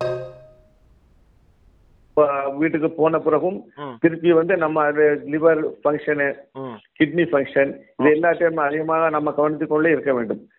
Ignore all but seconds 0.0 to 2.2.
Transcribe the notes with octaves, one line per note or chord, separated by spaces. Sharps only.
C3 F#4 C5 D#5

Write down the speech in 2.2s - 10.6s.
வீட்டுக்கு போன பிறகும் திருப்பி வந்து நம்ம லிவர் ஃபங்க்ஷனு கிட்னி ஃபங்க்ஷன் இது எல்லாத்தையும் அதிகமாக நம்ம கவனித்துக் கொண்டே இருக்க வேண்டும்.